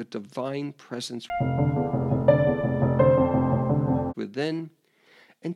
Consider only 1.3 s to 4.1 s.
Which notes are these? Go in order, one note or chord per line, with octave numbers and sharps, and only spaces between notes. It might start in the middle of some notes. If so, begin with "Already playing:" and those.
Already playing: F5
F1
D3
E2
F1
F1
D3 D5
E2
F1
F1
D3 C5
F2
F1
F1
D3
F2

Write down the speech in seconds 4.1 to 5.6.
within and